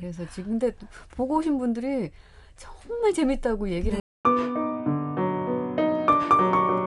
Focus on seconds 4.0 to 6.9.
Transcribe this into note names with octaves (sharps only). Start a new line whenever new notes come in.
B3 D6
D#4
D3
F#3
B3
D#4
D4 D6
D6
F#3
C#6
F#3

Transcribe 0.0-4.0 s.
그래서 지금 근데 또 보고 오신 분들이 정말 재밌다고 얘기를 네.